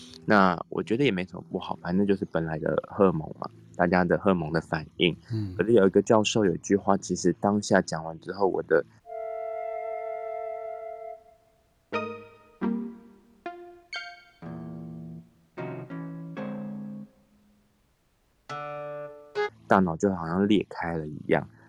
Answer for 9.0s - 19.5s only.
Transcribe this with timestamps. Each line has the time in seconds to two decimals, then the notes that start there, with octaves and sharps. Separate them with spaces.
9.06 A4 E5 F5
11.92 G#2 A3 A#4 D#5 D#6
12.61 F2 G3 A#3
13.46 F4
13.93 F5 G6 C#7
14.42 E2 A#2
15.58 C3 D#3 F3 C#4 D#4 F#4
15.90 E3 C#4
16.37 D3 G#3 C4 C5 C#5
18.49 D3
19.35 F#3 G#4